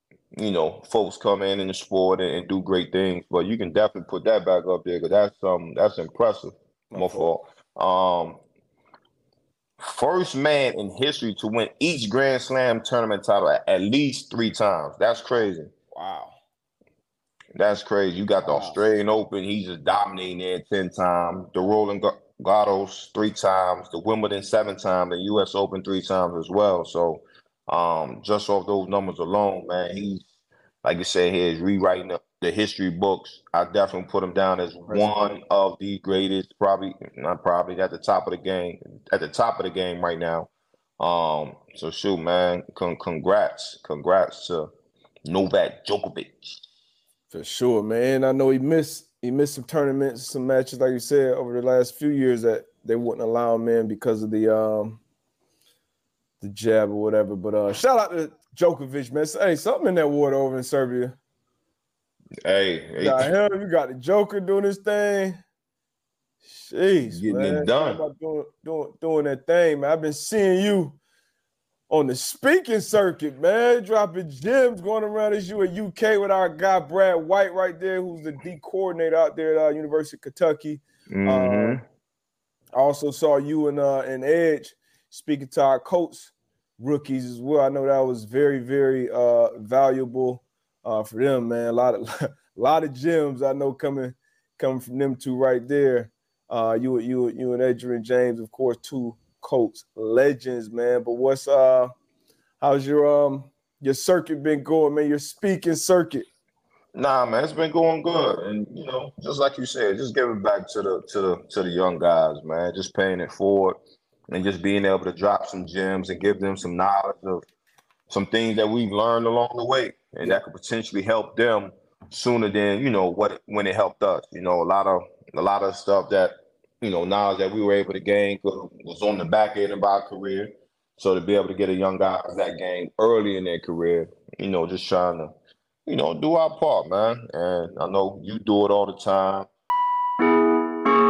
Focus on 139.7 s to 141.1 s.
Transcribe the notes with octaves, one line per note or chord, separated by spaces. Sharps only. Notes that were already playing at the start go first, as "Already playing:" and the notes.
Already playing: B5
B3 E4 G#4
A#3 C#4 G#4 C#6